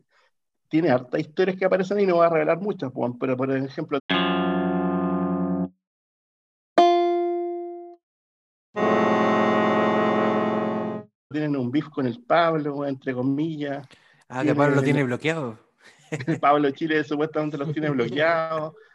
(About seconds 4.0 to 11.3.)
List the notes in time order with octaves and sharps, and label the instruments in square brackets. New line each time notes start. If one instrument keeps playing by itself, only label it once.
[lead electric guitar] F#2 F3
[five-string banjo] F4
[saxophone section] A2 C3 F3 F#3 G#3 A3